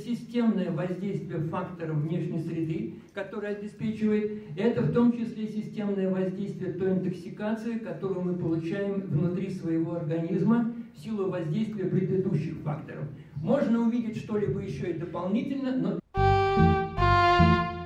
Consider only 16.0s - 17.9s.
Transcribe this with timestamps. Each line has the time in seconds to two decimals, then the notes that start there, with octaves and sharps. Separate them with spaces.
16.16 G1 G4
16.57 F2 E3 A3
16.98 G1 F4
17.39 F2 E3 A3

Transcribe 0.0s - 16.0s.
системное воздействие факторов внешней среды, которое обеспечивает, это в том числе системное воздействие той интоксикации, которую мы получаем внутри своего организма в силу воздействия предыдущих факторов. Можно увидеть что-либо еще и дополнительно, но